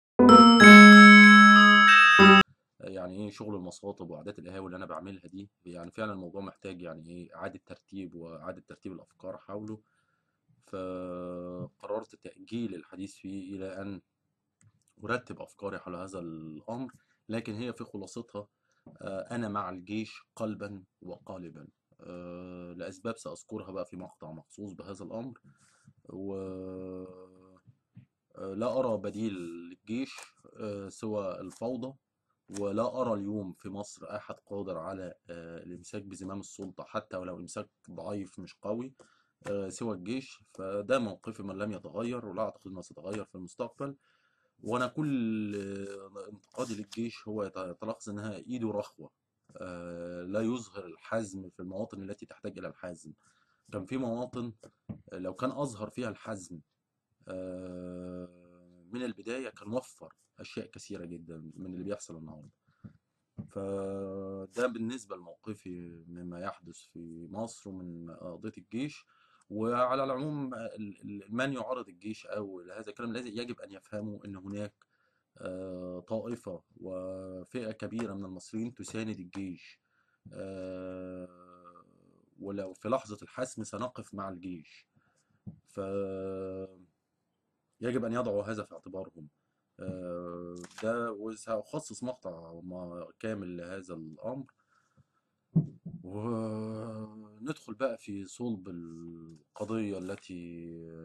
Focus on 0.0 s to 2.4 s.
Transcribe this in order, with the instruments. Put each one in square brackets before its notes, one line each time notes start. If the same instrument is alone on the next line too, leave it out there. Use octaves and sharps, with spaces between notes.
[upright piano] B3
[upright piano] A#3 [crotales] E6
[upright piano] G#3 [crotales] G#6 C#7
[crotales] E6
G#6 C#7
D#6
G6 A#6 E7
[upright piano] G3 [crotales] D#6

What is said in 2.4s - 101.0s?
يعني إيه شغل المصاطب وعادات القهاوي اللي أنا بعملها دي يعني فعلا الموضوع محتاج يعني إيه إعادة ترتيب وإعادة ترتيب الأفكار حوله. فقررت تأجيل الحديث فيه إلى أن أرتب أفكاري حول هذا الأمر لكن هي في خلاصتها آه، أنا مع الجيش قلبا وقالبا. آه، لأسباب سأذكرها بقى في مقطع مخصوص بهذا الأمر. ولا أرى بديل للجيش آه، سوى الفوضى ولا أرى اليوم في مصر أحد قادر على آه، الإمساك بزمام السلطة حتى ولو إمساك ضعيف مش قوي آه، سوى الجيش. فده موقفي من لم يتغير ولا أعتقد أنه سيتغير في المستقبل. وأنا كل آه، انتقادي للجيش هو يت- يتلخص انها ايده رخوة. آه، لا يظهر الحزم في المواطن التي تحتاج إلى الحزم. كان في مواطن لو كان أظهر فيها الحزم آه، من البداية كان وفر أشياء كثيرة جدا من اللي بيحصل النهارده. فده بالنسبة لموقفي مما يحدث في مصر ومن قضية الجيش. وعلى العموم ال- ال- من يعارض الجيش أو هذا الكلام لازم يجب أن يفهموا أن هناك آه، طائفة وفئة كبيرة من المصريين تساند الجيش آه، ولو في لحظة الحسم سنقف مع الجيش. فيجب أن يضعوا هذا في اعتبارهم. آه، ده وسأخصص مقطع كامل لهذا الأمر. وندخل بقى في صلب القضية التي